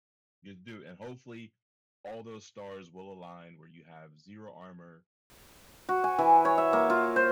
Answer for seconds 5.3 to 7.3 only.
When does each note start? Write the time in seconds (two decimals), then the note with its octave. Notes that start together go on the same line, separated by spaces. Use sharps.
5.89 F#4
6.04 G#5
6.18 E3
6.45 C#5
6.58 E5
6.73 A#3
6.90 F4
7.16 C5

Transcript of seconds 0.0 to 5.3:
you just do. And hopefully all those stars will align where you have zero armor